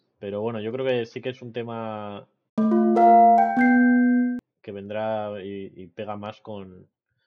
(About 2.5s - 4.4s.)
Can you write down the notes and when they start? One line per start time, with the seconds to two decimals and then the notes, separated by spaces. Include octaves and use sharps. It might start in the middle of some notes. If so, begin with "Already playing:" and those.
2.58 A3
2.71 F4
2.95 A3 A#4 F5
3.38 G5
3.57 B3 G6 C7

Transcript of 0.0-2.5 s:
Pero bueno, yo creo que sí que es un tema